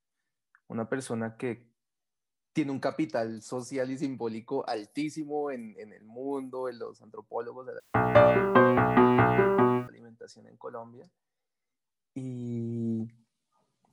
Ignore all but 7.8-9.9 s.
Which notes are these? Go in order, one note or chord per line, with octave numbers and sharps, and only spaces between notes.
B1
B1 D5
G3
B2 C5
B1
B2
B1
G3
B2